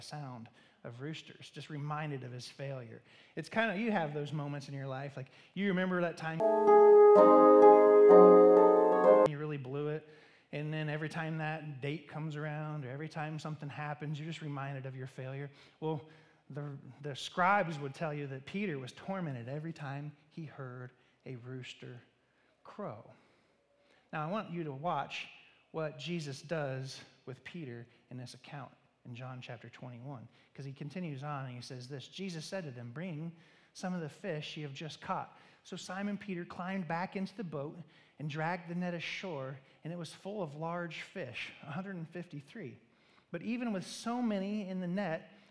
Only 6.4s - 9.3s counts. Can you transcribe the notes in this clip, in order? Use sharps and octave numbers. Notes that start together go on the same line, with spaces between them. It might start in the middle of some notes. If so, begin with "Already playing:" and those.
Already playing: A3 D#4 G#4
G#4
G#3 C4 D#4
G#4
F#3 C4 D#4
A4
C#5
G#3 D#4 C5